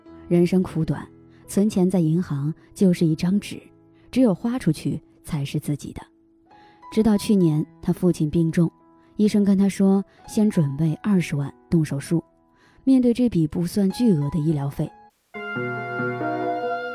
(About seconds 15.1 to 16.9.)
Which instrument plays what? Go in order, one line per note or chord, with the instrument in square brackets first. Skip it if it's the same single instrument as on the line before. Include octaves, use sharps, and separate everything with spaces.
[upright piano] G#3 [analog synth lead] F5
[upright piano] B2
G#3
B2
D#4
B4
B3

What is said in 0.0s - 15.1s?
：“人生苦短，存钱在银行就是一张纸，只有花出去才是自己的。”直到去年，他父亲病重，医生跟他说：“先准备二十万动手术。”面对这笔不算巨额的医疗费。